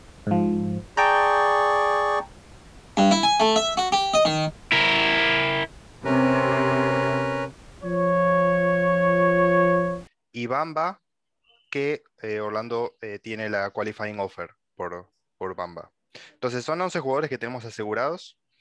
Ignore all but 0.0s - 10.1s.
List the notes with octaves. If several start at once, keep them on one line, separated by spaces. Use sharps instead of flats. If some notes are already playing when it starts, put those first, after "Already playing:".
G#2 F3
G#4 D5 G5 A5 A#5 C#6 G6
G2
E4
G#5
A3
E5
F#4
G4
D#5
D#3
E4 A#4
C3 C#4 A#4 B4
F3 C#5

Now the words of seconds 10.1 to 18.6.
y Bamba, que eh, Orlando tiene la qualifying offer por, por Bamba. Entonces son 11 jugadores que tenemos asegurados,